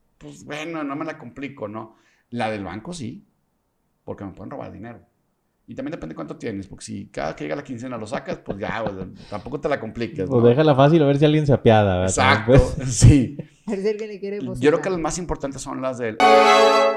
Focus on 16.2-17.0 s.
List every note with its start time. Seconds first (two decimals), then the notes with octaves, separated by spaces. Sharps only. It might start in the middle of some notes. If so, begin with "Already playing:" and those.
Already playing: A3 C#4 G#4 F#5
16.43 E5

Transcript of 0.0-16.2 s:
Pues bueno, no me la complico, ¿no? La del banco sí. porque me pueden robar dinero. Y también depende cuánto tienes, porque si cada que llega la quincena lo sacas, pues ya, o sea, tampoco te la compliques. O ¿no? déjala fácil a ver si alguien se apiada. ¿verdad? Exacto, Pues, sí. A ver si alguien le quiere Yo creo que las más importantes son las de...